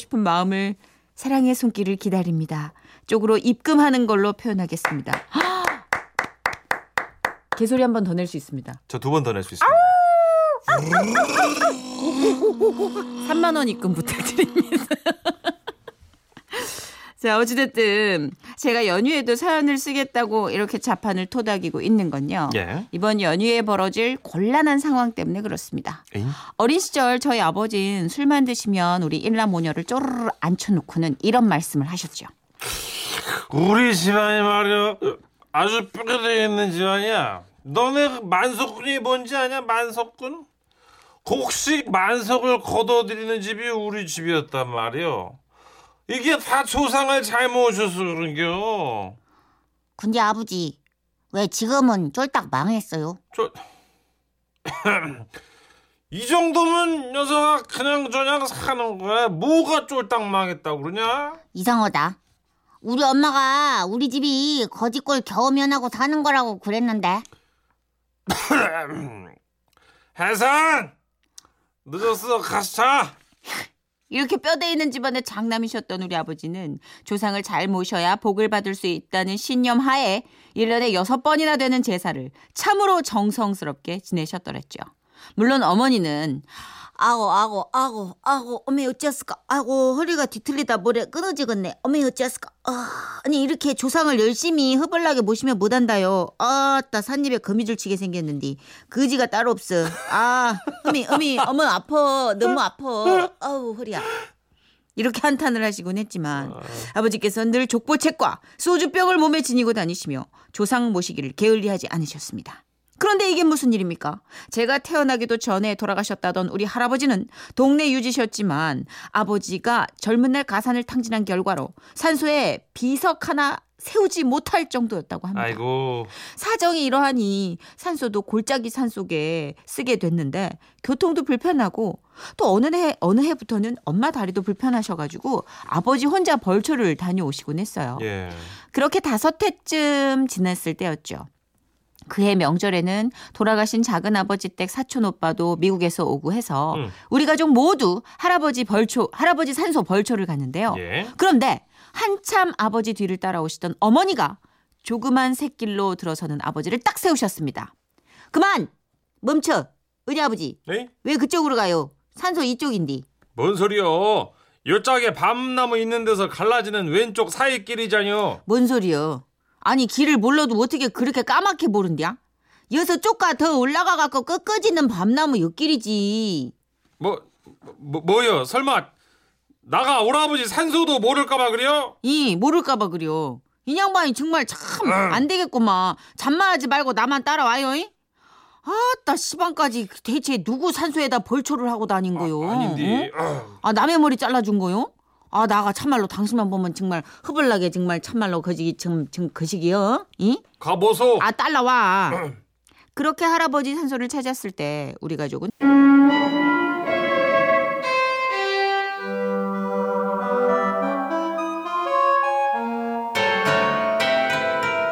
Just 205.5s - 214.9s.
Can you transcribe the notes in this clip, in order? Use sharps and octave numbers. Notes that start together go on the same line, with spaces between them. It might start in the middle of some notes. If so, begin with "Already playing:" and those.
C#4
D4 B5
F4
C#5 E5
C5
G4
G3 B4
B4
B3 B4
D5 E5
C#4 G5
E4
D#6
F4
C#5
G#5
A#3
F#3 G3 A4 C5 C#5
A3 D#4 F4 F#4 C#5
C4 G4 E5 F#5 G5
E4 B4
A#4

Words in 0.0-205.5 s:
싶은 마음을 사랑의 손길을 기다립니다. 쪽으로 입금하는 걸로 표현하겠습니다. 개소리 한번더낼수 있습니다. 저두번더낼수 있습니다. 3만 원 입금 부탁드립니다. 자, 어찌됐든 제가 연휴에도 사연을 쓰겠다고 이렇게 자판을 토닥이고 있는 건요. 예. 이번 연휴에 벌어질 곤란한 상황 때문에 그렇습니다. 에잉? 어린 시절 저희 아버지는 술만 드시면 우리 일남모녀를 쪼르르 앉혀놓고는 이런 말씀을 하셨죠. 우리 집안이 말이야 아주 뼈가 되어 있는 집안이야. 너네 만석군이 뭔지 아냐? 만석군? 곡식 만석을 거둬들이는 집이 우리 집이었단 말이요. 이게 다 조상을 잘 모셔서 그런겨. 근데 아버지, 왜 지금은 쫄딱 망했어요? 저... 이 정도면 녀석아 그냥 저냥 사는 거야. 뭐가 쫄딱 망했다고 그러냐? 이상하다. 우리 엄마가 우리 집이 거지꼴 겨우 면하고 사는 거라고 그랬는데. 해산! 늦었어 가서 자! 이렇게 뼈대 있는 집안의 장남이셨던 우리 아버지는 조상을 잘 모셔야 복을 받을 수 있다는 신념 하에 1년에 6번이나 되는 제사를 참으로 정성스럽게 지내셨더랬죠. 물론 어머니는 아고 아고 아고 아고 어메 어찌했을까? 아고 허리가 뒤틀리다 모래 끊어지겠네. 어메 어찌했을까? 아, 아니 이렇게 조상을 열심히 허벌나게 모시면 못한다요. 아따 산입에 거미줄 치게 생겼는데 그지가 따로 없어. 아 어미 어미 어머 아파. 너무 아파. 아우 허리야. 이렇게 한탄을 하시곤 했지만 아버지께서는 늘 족보책과 소주병을 몸에 지니고 다니시며 조상 모시기를 게을리하지 않으셨습니다. 그런데 이게 무슨 일입니까? 제가 태어나기도 전에 돌아가셨다던 우리 할아버지는 동네 유지셨지만 아버지가 젊은 날 가산을 탕진한 결과로 산소에 비석 하나 세우지 못할 정도였다고 합니다. 아이고 사정이 이러하니 산소도 골짜기 산 속에 쓰게 됐는데 교통도 불편하고 또 어느 해 어느 해부터는 엄마 다리도 불편하셔가지고 아버지 혼자 벌초를 다녀오시곤 했어요. 예. 그렇게 다섯 해쯤 지났을 때였죠. 그해 명절에는 돌아가신 작은 아버지 댁 사촌 오빠도 미국에서 오고 해서 음. 우리 가족 모두 할아버지 벌초 할아버지 산소 벌초를 갔는데요. 예. 그런데 한참 아버지 뒤를 따라오시던 어머니가 조그만 새길로 들어서는 아버지를 딱 세우셨습니다. 그만! 멈춰! 은희 아버지, 에이? 왜 그쪽으로 가요? 산소 이쪽인디. 뭔 소리요? 요짝에 밤나무 있는 데서 갈라지는 왼쪽 사이길이잖요. 뭔 소리요? 아니, 길을 몰라도 어떻게 그렇게 까맣게 모른디야? 여기서 쪽가 더 올라가 갖고 끝까지는 밤나무 옆길이지. 뭐, 뭐 뭐요? 설마 나가 오라버지 산소도 모를까봐 그래요? 이, 모를까봐 그려. 이 양반이 정말 참안 되겠구만. 잔말하지 말고 나만 따라와요. 이? 아따 시방까지 대체 누구 산소에다 벌초를 하고 다닌 거요? 아닌데. 어? 아 남의 머리 잘라준 거요? 아 나가 참말로 당신만 보면 정말 허벌나게 정말 참말로 거시기 정, 정 거시기요? 이? 가보소. 아 딸라와. 그렇게 할아버지 산소를 찾았을 때 우리 가족은